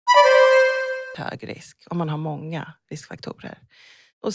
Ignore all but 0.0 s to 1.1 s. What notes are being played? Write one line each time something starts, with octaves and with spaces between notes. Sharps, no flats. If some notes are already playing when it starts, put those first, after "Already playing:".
B5
D5
C5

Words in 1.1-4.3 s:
hög risk om man har många riskfaktorer. Och